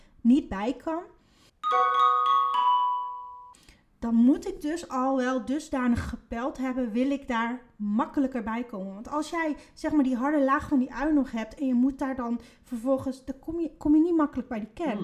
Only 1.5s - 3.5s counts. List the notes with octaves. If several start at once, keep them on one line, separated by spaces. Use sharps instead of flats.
D#6
B4 F#5 C#6
C#6
D#6
C#6
B5